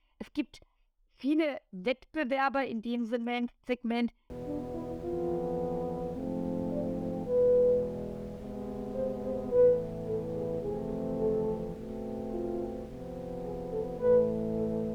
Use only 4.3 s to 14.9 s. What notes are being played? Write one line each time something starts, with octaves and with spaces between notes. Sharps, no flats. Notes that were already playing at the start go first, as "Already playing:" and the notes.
Already playing: E2 B2 B3
D4
E4
F2 E3 B3 F4
G#2 F3 A3 C4
D5
C5
E2 B2 G#3 B4
C3 G#3 B3
C5
C5
A2 E3 B3 B4
A4
G#4
F2 C3 E3 A3 C4 G#4
A4
B2 A3 C4
F4
C3 F3 B3
G#4
A4
A2 E3 A3 B4
A4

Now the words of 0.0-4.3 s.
Es gibt viele Wettbewerber in dem Segment,